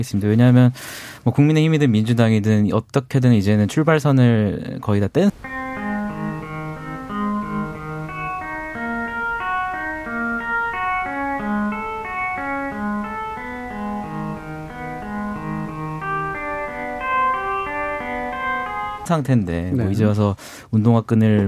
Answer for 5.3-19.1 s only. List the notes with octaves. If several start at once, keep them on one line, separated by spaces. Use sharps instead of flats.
C4
G#3
D#3
D#3
C4
G#3
D#3
D#3
F#4
D#4
A#3
A#4
F#4
D#4
A#3
A#4
F#4
C#4
G#3
A4
F#4
C#4
G#3
A4
B3
G#3
D#3
D#3
B3
G#3
D#3
D#3
G4
D4
B3
C5
G4
D4
B3
C5
G#4